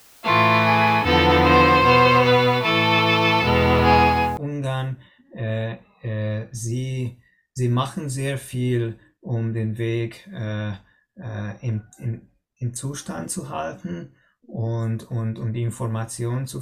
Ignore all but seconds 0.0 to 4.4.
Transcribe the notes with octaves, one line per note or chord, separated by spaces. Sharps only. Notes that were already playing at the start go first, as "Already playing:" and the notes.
A2 E3 A3 F4
G#4
E2 D3 F3 B3 A4
C5
B2 B3
B4
A2 E3 A3 A4
E2 B2 G#3 B3
G#4